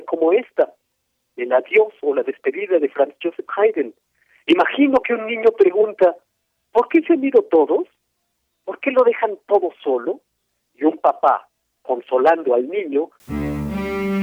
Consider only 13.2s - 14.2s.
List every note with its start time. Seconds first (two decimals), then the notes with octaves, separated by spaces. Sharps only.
13.30 D2 D3
13.69 G3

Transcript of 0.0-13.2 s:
como esta, el adiós o la despedida de Franz Joseph Haydn. Imagino que un niño pregunta, ¿por qué se han ido todos? ¿Por qué lo dejan todo solo? Y un papá consolando al niño